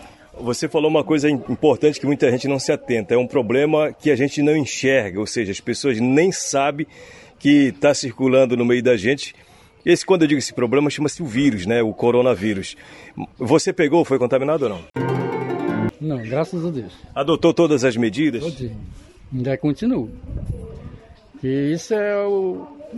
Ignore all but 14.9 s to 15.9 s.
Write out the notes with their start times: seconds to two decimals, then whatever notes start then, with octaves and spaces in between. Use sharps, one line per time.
14.96 C3 A#4
15.00 F3
15.09 G4
15.15 A4
15.20 A#4
15.32 A4
15.41 G4
15.50 F4
15.59 D4
15.68 A2 F3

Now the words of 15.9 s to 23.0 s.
Não, graças a Deus. Adotou todas as medidas? Todinho. Ainda continua. E isso é o